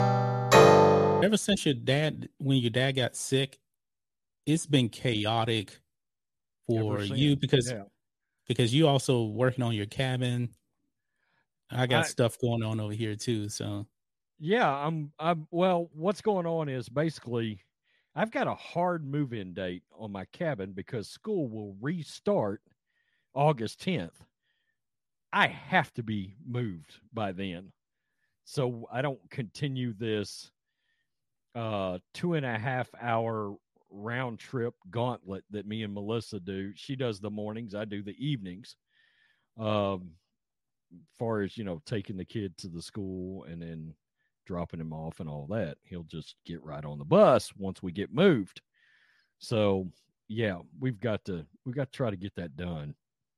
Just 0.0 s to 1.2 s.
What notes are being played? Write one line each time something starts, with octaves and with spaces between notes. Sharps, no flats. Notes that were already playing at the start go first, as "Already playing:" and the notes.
Already playing: B2 G3
G2 D3 F3 C#5 D#5